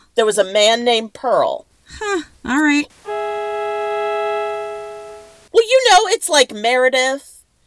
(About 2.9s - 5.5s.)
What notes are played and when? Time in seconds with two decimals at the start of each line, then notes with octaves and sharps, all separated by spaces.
3.06 G#4 E5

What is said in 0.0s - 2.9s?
There was a man named Pearl. Huh. All right.